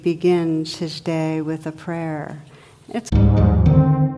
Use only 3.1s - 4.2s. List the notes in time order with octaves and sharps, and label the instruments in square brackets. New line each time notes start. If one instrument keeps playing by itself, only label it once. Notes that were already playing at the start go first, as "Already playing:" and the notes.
[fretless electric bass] C#2 G3 [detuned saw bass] G#2
[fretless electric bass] D#2 F3 G3
[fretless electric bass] D3 D#3 [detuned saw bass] C4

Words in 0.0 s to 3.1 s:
begins his day with a prayer. It's